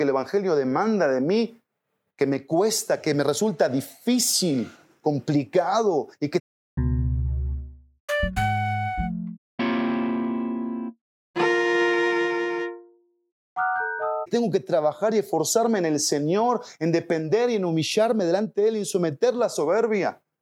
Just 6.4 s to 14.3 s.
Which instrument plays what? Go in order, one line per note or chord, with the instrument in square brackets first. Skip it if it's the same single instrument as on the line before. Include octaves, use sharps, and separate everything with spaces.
[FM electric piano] C#2 B2
[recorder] D5
[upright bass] F#3
[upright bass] G#2 [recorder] F#5
[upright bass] F3 A3
[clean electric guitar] A#3 C4 E4 F4 G4 C#5
[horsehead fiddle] F4 A#4
[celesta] F#5 A#5 D6 D#6 F6 F#6
A4 A#5 F#6 G6
A4 D#5 F#5 A5 D#6 E6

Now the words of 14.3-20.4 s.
tengo que trabajar y esforzarme en el Señor, en depender y en humillarme delante de Él y en someter la soberbia.